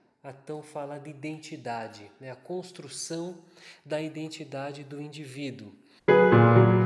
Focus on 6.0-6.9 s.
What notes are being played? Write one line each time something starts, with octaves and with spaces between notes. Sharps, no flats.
F#3 G#4 B4
A#2
F#3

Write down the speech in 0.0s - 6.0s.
a tão falada identidade, né, a construção da identidade do indivíduo